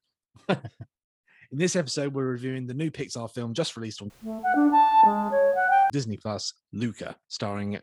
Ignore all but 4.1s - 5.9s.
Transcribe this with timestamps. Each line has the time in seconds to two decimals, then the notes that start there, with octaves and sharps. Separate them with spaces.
4.23 A3
4.43 F#5
4.55 D4
4.71 A5
5.05 G#3
5.31 C#5
5.55 F#5
5.70 G5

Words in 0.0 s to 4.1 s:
In this episode, we're reviewing the new Pixar film just released on